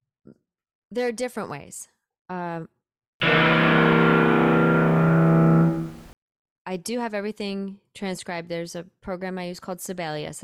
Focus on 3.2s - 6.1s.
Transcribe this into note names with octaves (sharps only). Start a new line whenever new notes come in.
E3 A#3